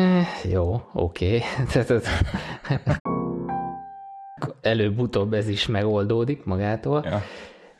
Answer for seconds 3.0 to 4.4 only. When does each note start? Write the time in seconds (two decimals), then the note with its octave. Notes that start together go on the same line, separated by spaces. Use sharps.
3.05 C#2 C3 F3 A#3 C#6
3.49 G5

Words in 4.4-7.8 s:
előbb-utóbb ez is megoldódik magától. Ja.